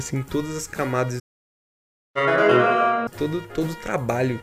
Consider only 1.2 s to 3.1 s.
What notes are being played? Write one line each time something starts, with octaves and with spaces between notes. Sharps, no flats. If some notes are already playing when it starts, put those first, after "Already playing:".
C#3
E3
G#3
B2
A#3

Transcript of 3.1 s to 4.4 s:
e todo, todo o trabalho